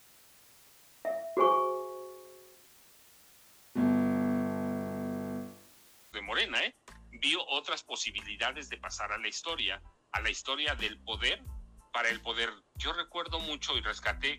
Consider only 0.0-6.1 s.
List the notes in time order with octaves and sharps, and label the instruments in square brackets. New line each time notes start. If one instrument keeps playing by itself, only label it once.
[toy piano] E5
F#4 G#4 C5 G#5 C#6
[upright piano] G1 B2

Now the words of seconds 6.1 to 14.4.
de Morena, ¿eh? vio otras posibilidades de pasar a la historia, a la historia del poder para el poder. Yo recuerdo mucho y rescaté